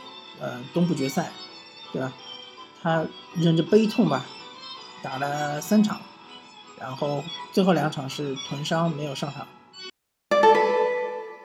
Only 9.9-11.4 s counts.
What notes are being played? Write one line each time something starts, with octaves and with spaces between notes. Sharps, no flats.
D5
A4
B4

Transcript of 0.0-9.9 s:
呃东部决赛，对吧？他忍着悲痛吧，打了三场。然后最后两场是臀伤没有上场，